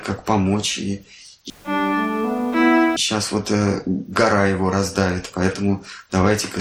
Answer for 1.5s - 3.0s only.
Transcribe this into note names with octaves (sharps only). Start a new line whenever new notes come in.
G3 D4
A3
B3
B3 E4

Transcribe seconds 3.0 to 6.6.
сейчас вот э, гора его раздавит. Поэтому давайте-ка